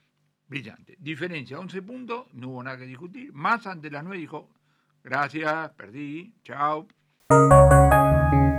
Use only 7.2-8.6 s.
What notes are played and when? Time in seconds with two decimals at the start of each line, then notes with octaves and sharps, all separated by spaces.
7.30 C#3 A#4 D#5
7.51 C#2 C#5 F#5
7.71 C#3 C#5 F#5
7.91 C#3 D#5 G#5
8.12 D#2
8.32 C#3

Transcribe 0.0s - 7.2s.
Brillante. Diferencia, 11 puntos, no hubo nada que discutir. Más ante las 9 dijo, gracias, perdí, chao